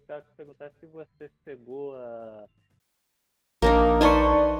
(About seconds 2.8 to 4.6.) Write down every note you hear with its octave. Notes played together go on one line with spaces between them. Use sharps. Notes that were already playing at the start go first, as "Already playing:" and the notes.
A#1 A#3 D4 D#4
D#4 B4 C5 D5 G#5 A5 C#6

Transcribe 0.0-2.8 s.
quero te perguntar se você chegou a,